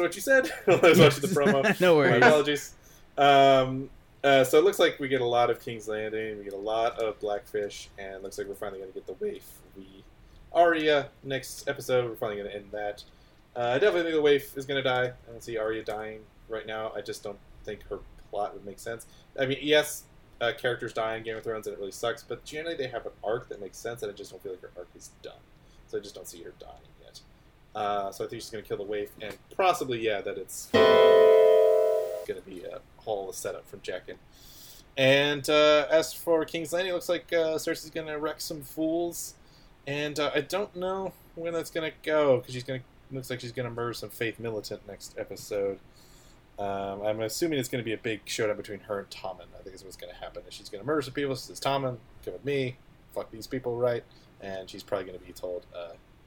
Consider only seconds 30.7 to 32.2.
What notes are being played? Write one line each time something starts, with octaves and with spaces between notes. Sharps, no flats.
G4 A4 B4 C5 D#5 E5